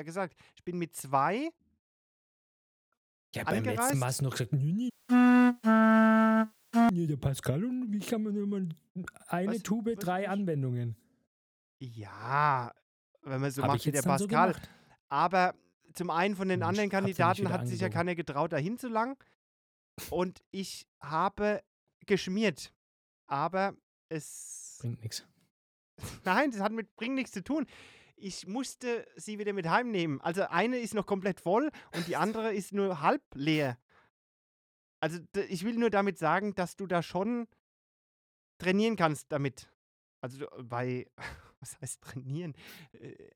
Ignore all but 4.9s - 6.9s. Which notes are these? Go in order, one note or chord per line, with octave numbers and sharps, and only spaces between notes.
B3
A3
A#3